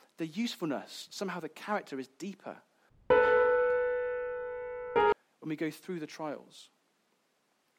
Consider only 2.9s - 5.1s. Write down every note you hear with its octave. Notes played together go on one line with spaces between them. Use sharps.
A4 B4
G#4 A#4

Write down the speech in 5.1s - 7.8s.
when we go through the trials.